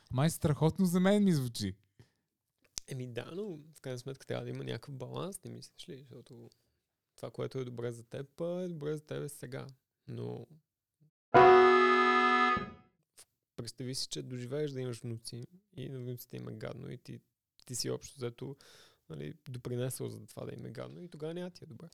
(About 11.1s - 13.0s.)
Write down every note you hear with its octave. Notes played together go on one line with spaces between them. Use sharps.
B3 F#4 G#4 B4 E5 F5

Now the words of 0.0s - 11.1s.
май страхотно за мен ми звучи. Еми да, но в крайна сметка трябва да има някакъв баланс, не мислиш ли? Защото това, което е добре за теб, е добре за тебе сега. Но